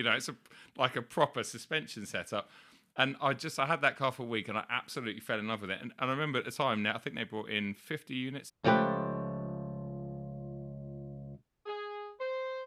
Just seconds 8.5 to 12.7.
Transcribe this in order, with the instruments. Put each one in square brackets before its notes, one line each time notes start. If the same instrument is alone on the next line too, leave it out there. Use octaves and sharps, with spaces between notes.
[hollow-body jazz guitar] C#2 F3 A3 G4 B4
[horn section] G#4
C5